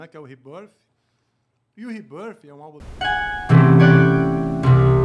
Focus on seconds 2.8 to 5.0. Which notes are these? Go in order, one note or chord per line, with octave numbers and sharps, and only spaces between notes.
F#5 G#5
C3 E3 A3 C4 C#4
C#5 D5 G5 F#6
C2 C3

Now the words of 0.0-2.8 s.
né, que é o Rebirth. E o Rebirth é um álbum